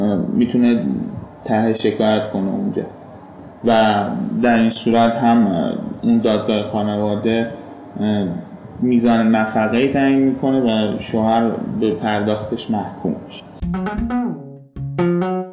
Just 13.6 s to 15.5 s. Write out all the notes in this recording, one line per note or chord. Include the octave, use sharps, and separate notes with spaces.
F3
F#3
G#3
A#3
B3
C#3
C#3
F3
F#3